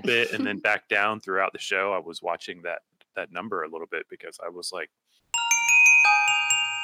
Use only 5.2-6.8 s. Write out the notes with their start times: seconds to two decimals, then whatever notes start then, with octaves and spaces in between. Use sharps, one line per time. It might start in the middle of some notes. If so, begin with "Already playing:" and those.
5.34 A#5 F6 F7
5.51 D7
5.69 D#7
5.86 D7
6.04 G#5 D#6 G6
6.28 F7
6.50 F7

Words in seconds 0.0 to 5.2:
bit and then back down throughout the show. I was watching that that number a little bit because I was like